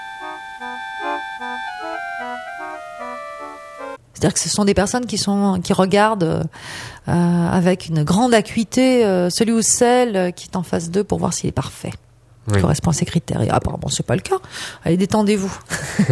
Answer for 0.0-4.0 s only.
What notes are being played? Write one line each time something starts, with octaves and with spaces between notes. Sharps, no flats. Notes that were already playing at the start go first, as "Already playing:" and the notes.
Already playing: G5 A5
D#4 F#4
B3 G5 A5
D4 F4 G#4
B3 G5 A5
F#5 G#5
E4 A4
F5 G5
B3 E5 F#5
F5 G5
D#4 F#4
D#5 F5
B3 D5 E5
D4 F#4 A4
C#4 A#4 C5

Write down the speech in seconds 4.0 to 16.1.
C'est-à-dire que ce sont des personnes qui sont qui regardent euh, euh, avec une grande acuité euh, celui ou celle euh, qui est en face d'eux pour voir s'il est parfait. Oui. Correspond à ces critères. Et apparemment, c'est pas le cas. Allez, détendez-vous.